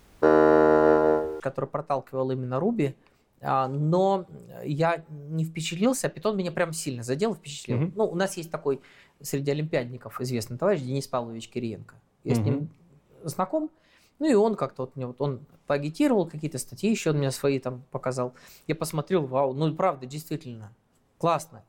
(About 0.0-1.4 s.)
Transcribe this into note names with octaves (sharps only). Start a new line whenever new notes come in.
D#2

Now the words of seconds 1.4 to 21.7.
который проталкивал именно Руби, а, но я не впечатлился, а питон меня прям сильно задел, впечатлил. Угу. Ну, у нас есть такой среди олимпиадников известный товарищ Денис Павлович Кириенко. Я угу. с ним знаком. Ну и он как-то вот мне вот он поагитировал какие-то статьи, еще он мне свои там показал. Я посмотрел, вау, ну правда, действительно, классно.